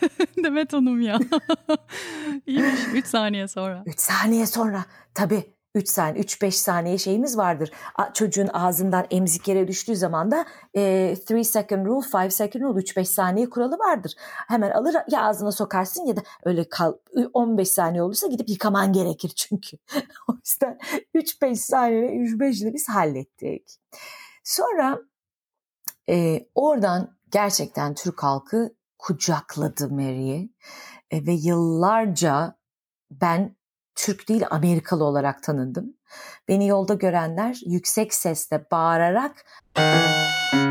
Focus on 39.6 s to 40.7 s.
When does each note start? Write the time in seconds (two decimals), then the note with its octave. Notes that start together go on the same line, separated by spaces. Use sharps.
39.77 D#3 F#5
39.93 E3
40.03 D#3
40.52 C#3